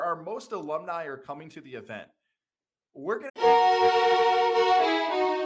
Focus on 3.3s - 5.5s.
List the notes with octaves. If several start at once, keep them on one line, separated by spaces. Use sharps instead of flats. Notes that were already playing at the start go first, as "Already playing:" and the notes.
F#4 A#4
F#4 A#4
E4 G#4
D#4 F#4